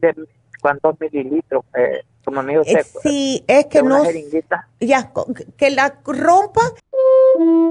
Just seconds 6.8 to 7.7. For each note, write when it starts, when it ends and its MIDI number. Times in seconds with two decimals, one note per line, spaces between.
6.94 7.34 72
7.35 7.67 64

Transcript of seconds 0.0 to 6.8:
de cuántos mililitros, eh, como amigo eh, Sí, es que no. Ya, que la rompa,